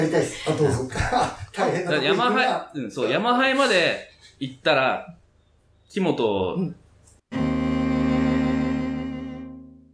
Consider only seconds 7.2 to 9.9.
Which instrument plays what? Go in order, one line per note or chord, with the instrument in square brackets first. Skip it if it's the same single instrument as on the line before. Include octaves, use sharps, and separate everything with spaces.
[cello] D#2 C4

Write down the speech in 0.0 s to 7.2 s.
やりたいです。あ、どうぞ。大変な。山杯、うん、そう、山杯まで行ったら、木本